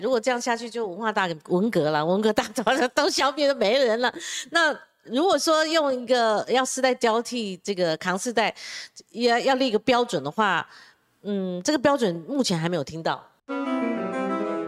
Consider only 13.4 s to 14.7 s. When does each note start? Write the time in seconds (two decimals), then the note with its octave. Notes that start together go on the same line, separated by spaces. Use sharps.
13.48 B3 C#4
13.65 C4 E4
13.81 A#2 A#3
13.96 F#3 G3
14.12 C4
14.18 G3
14.29 E4
14.39 G#3
14.44 E3